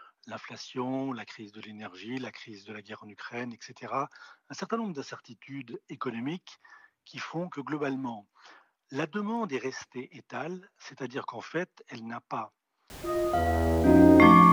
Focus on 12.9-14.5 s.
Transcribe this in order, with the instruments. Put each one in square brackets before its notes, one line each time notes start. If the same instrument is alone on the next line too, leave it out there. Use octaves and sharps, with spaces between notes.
[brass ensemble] F4 D#5
[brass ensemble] E2 [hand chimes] F5
[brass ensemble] F2 D#4 [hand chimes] C#4 F#4
[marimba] F3 A3 [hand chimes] C#6 D6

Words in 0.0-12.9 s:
l'inflation, la crise de l'énergie, la crise de la guerre en Ukraine, etc. Un certain nombre d'incertitudes économiques qui font que globalement, la demande est restée étale, c'est-à-dire qu'en fait, elle n'a pas